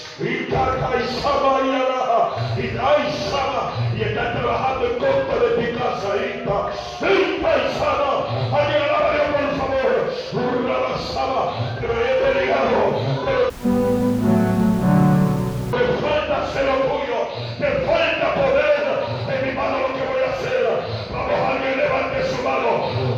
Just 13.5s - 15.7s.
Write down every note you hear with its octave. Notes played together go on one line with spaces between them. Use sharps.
A1 A2 G3 B3
F#3 A3
C2 B2 D3 F#3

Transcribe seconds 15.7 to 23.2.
falta ser orgullo, te falta poder. En mi mano lo que voy a hacer. Vamos, alguien levante su mano.